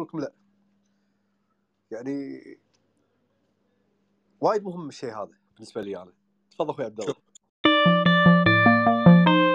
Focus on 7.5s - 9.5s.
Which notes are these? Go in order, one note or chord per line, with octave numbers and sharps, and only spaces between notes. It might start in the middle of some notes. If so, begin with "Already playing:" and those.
D#4 D5
F3
F3 D5
F3
A2 D5
A#3
A#3
F3
D#4 C5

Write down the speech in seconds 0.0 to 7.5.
لكم لا. يعني وايد مهم الشيء هذا. بالنسبة لي أنا. تفضل أخوي عبد الله.